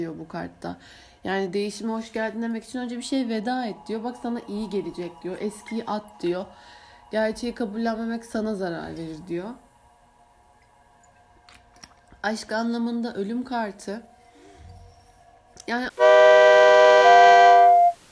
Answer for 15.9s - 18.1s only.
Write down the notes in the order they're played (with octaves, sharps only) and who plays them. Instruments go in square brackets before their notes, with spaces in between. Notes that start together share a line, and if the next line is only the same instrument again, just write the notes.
[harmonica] G4 B4 [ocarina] D#5
[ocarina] F5